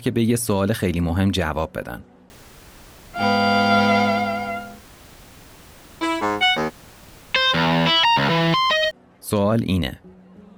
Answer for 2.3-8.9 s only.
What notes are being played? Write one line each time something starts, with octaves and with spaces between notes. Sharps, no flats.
G#2 B3 F5 G5
E4
G#2
F#5
D#2
C5
E2
E4
A#5
C#2
E3
C6
D#5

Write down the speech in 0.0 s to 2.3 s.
که به یه سوال خیلی مهم جواب بدن.